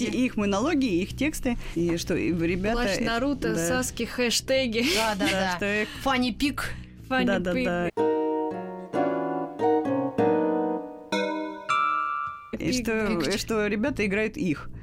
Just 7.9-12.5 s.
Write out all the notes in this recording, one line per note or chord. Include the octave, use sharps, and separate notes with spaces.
D#4 F#4 A#4
F#3 F4
E3 B3 C#4 D4 F4 F#4
D#4 A#4 F#5
C3 C#4
F#3 A#3 B3 D4 D#4 D#5
G3 D#4 B4
D6 E6 F6